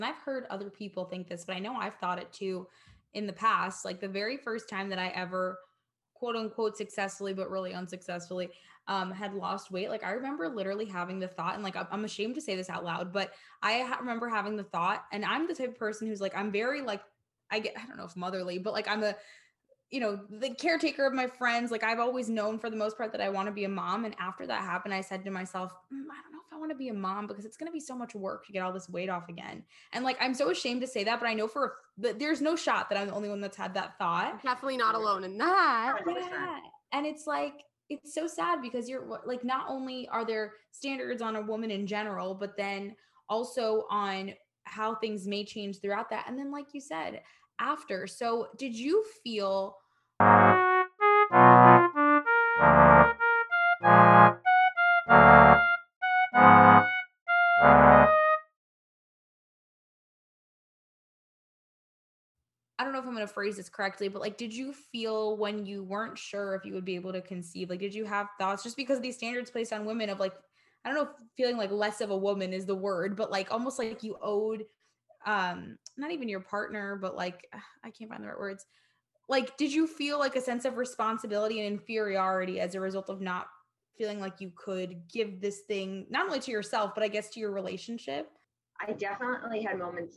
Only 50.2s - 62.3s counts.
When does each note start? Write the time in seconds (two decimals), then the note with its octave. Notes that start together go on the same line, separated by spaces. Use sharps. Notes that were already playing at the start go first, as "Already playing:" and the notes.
Already playing: G#2 F#3 A#3
50.37 F#4
51.01 G#4
51.32 B2 F#3 B3 F4
51.64 F4
51.95 D4
52.26 A#4
52.58 D2 D3 F3 A#3
52.89 A#4
53.20 A#4
53.51 F5
53.83 A#2 F3 G#3 G#5
54.46 F#5
54.76 F5
55.08 D2 D3 F#3 A#3 F5
56.02 F#5
56.34 G#2 F3 G#3 B3 F#5
57.28 F5
57.59 D2 D3 G#3 B3
57.90 D#5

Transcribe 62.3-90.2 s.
I don't know if I'm going to phrase this correctly, but like, did you feel when you weren't sure if you would be able to conceive? Like, did you have thoughts just because of these standards placed on women of like, I don't know feeling like less of a woman is the word, but like almost like you owed um not even your partner but like i can't find the right words like did you feel like a sense of responsibility and inferiority as a result of not feeling like you could give this thing not only to yourself but i guess to your relationship I definitely had moments